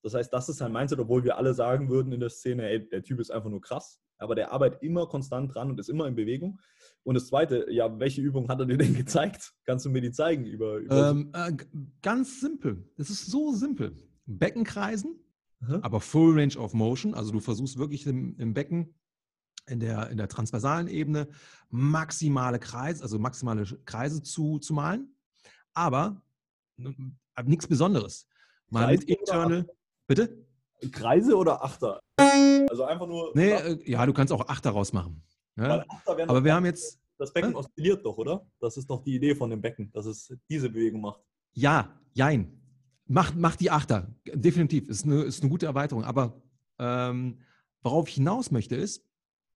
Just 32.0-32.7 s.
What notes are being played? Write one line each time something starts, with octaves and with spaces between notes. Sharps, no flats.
C#4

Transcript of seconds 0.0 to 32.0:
Das heißt, das ist sein Mindset, obwohl wir alle sagen würden in der Szene, ey, der Typ ist einfach nur krass. Aber der arbeitet immer konstant dran und ist immer in Bewegung. Und das Zweite, ja, welche Übung hat er dir denn gezeigt? Kannst du mir die zeigen? Über, über ähm, äh, ganz simpel. Es ist so simpel. Beckenkreisen, mhm. aber Full Range of Motion. Also du versuchst wirklich im, im Becken in der, in der transversalen Ebene maximale Kreise, also maximale Kreise zu, zu malen, aber nichts Besonderes. Mal Kreise mit Internal. Bitte? Kreise oder Achter?